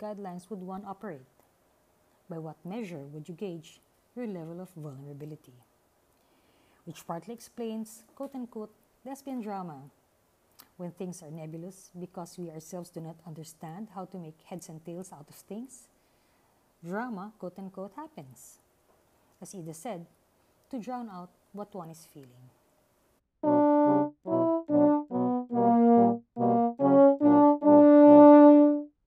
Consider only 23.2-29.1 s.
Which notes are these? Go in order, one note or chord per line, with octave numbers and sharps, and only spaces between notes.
B2 F#3 D4
C#3 G3
B2 F#3 E4
B2 F#3 D4
B2 F#3 B3
B2 G3 A#3
A#2 G3
B2 G3 A#3
C#3 F#3 C#4
A#2 F#3 D4
A#2 G3 D4
A#2 F#3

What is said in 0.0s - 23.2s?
guidelines would one operate? By what measure would you gauge your level of vulnerability? Which partly explains, quote unquote, lesbian drama, when things are nebulous because we ourselves do not understand how to make heads and tails out of things. Drama, quote unquote, happens. As Ida said, to drown out what one is feeling.